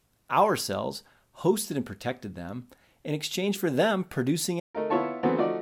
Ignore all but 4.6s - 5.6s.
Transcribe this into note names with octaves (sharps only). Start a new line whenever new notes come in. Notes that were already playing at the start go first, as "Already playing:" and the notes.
A3 D#4 A#4
B3 E4 F4 C#5 A5
D3 E3 F#3 A3 B3 C4
F3 A3 D#4 F#4 D5